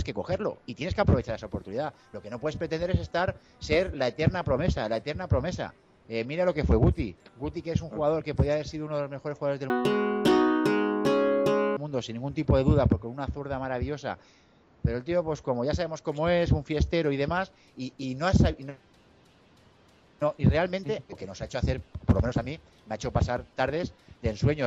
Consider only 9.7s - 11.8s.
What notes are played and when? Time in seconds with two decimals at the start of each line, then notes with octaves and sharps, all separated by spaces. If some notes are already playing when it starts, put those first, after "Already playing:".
Already playing: B3 F#4
9.85 G#3
10.25 B3 D#4 F#4
10.65 G#3
11.05 C#4 G#4
11.46 G#3